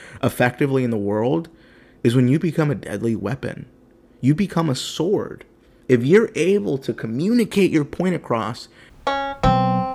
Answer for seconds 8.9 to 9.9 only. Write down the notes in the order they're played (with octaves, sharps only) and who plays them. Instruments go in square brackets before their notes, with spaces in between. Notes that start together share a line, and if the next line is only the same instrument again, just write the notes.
[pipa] C#4
[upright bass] B2 F#3 [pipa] C4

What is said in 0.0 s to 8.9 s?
effectively in the world is when you become a deadly weapon. You become a sword if you're able to communicate your point across,